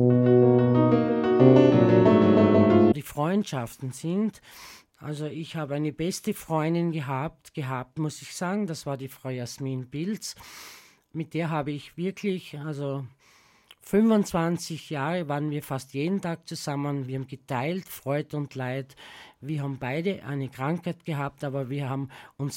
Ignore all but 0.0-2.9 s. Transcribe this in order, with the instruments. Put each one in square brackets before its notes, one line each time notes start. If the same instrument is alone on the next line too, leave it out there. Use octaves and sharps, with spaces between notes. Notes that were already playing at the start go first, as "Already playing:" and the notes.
Already playing: [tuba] B2
[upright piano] F#4
F#4
A#3
F#4
D#4
A#3
A#3
F#4
[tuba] C3 [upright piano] D4
[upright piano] D4
[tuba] A#2 [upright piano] F#3
[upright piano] F#3
[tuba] G#2 [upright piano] A3
[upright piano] F#3
A3
A3
F4